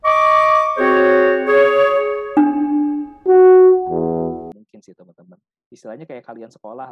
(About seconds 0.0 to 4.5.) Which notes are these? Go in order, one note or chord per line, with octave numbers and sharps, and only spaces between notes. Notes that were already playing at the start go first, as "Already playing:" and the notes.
D#5 C#6 D6
C4 F#4 G#4 C5 C#5
G#4 C#5
D4
F#4
E2